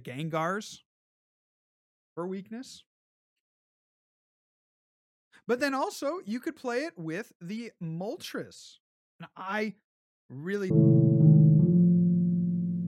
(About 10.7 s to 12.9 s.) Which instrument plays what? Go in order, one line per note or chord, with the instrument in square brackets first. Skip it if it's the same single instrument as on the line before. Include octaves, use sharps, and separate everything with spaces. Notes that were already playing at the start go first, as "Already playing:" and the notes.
Already playing: [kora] A2 [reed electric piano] C3 D#3 G#3
[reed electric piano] C3
D#3 G#3
F3